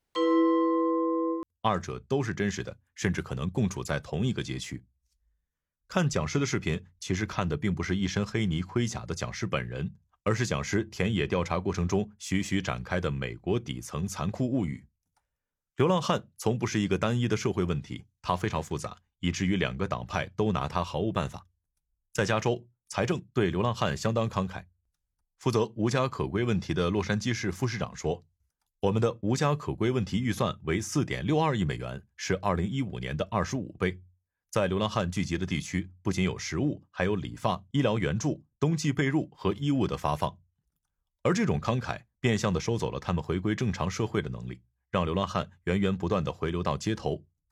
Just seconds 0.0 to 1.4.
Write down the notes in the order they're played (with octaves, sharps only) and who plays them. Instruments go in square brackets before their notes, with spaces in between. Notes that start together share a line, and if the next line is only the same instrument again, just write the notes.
[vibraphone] E4 B4 C6